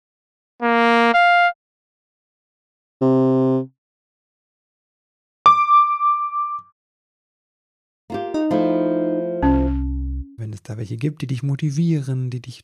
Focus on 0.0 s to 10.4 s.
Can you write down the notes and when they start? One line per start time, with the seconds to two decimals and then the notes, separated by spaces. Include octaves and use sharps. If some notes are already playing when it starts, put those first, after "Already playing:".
0.62 A#3
1.14 F5
3.02 C3
5.46 D6
8.10 A#3 F4 G4
8.34 D#4
8.51 F3 A3 E4
9.43 C2 C#4